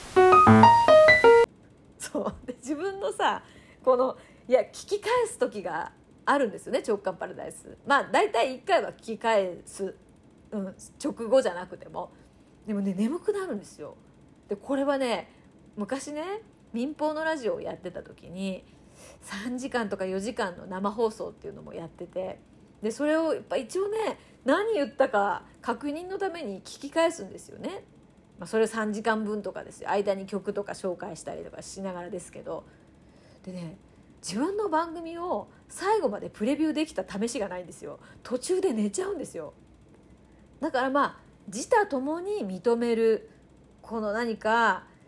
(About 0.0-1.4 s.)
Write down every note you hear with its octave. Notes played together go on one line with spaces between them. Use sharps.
F#4
D#6
A2
A#5
D#5
B6
A#4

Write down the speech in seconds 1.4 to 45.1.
そう。で自分のさこのいや聞き返す時があるんですよね直感パラダイス。まあ大体1回は聞き返す、うん、直後じゃなくても。でもね眠くなるんですよ。でこれはね昔ね民放のラジオをやってた時に 3時間とか4時間の生放送っていうのもやってて でそれをやっぱ一応ね何言ったか確認のために聞き返すんですよね。まあ、それ3時間分とかですよ。間に曲とか紹介したりとかしながらですけど。でね自分の番組を最後までプレビューできた試しがないんですよ。途中で寝ちゃうんですよ。だからまあ自他ともに認めるこの何か